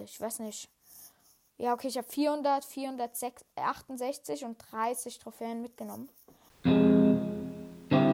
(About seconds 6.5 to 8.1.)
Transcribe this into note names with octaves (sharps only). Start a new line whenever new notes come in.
F2 C3 F3 G#3
D3 G3 C4 E4 G4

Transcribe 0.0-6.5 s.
Ich weiß nicht. Ja, okay, ich habe 400, 468 und 30 Trophäen mitgenommen.